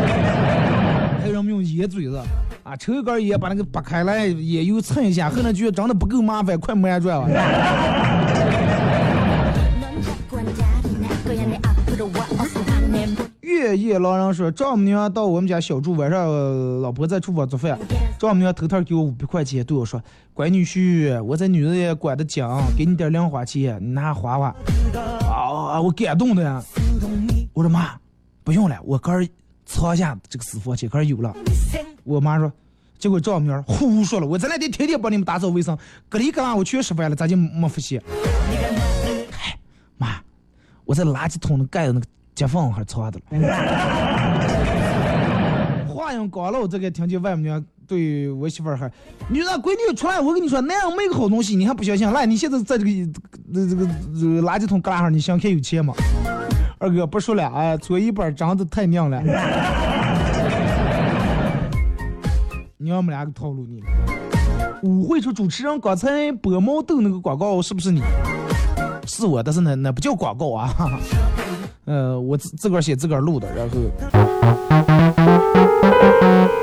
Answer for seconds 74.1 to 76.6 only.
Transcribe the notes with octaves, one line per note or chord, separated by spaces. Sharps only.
G#2 F#4 G#4
A#2
D#3
D#3
E3
E3
F3 G4 A4
F#3 G#4 A#4
G3 C5
B4
G3 A#4 C5
F#3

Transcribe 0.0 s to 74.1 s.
还有人们用烟嘴子。啊，抽一根烟把那个拔开来，烟油蹭一下，后来觉得真的不够麻烦，快没转了。月夜老人说，丈母娘到我们家小住，晚上呃老婆在厨房做饭，丈母娘偷偷给我五百块钱，对我说：“乖女婿，我这女人也管得紧，给你点零花钱，你拿花花。”啊，我感动的呀！我说妈，不用了，我哥藏下这个私房钱，可是有了。我妈说，结果丈母娘胡说了，我这两天天天帮你们打扫卫生，隔里隔拉我全吃饭了，咋就没付钱？嗨，妈，我在垃圾桶的盖的那个接缝还藏的了。话音刚落，这个听见外母娘对我媳妇儿还，女人闺女出来，我跟你说，那样没个好东西，你还不相信？来，你现在在这个这这个这个垃圾桶旮旯上，你想看有钱吗？二哥不说了，哎，搓衣板长得太娘了。娘们俩个套路你。舞会说主持人刚才播毛豆那个广告是不是你？是我，但是那那不叫广告啊。呃，我自自个儿写自个儿录的，然后